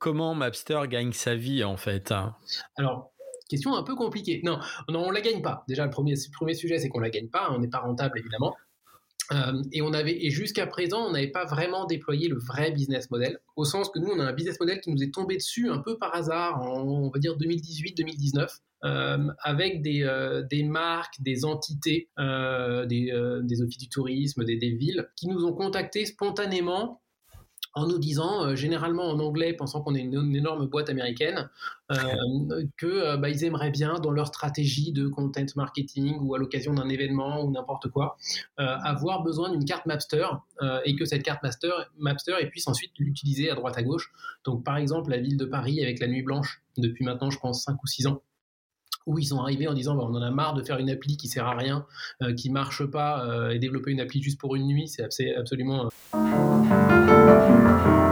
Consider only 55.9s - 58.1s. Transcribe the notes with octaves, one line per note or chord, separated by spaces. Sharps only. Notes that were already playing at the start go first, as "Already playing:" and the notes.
D2 D#4
D3 F3
A1
G2 D3
F1 F4
D#2 D3 G3 A4
C2 D5
A#2 G3
F2
C3 D#3 G3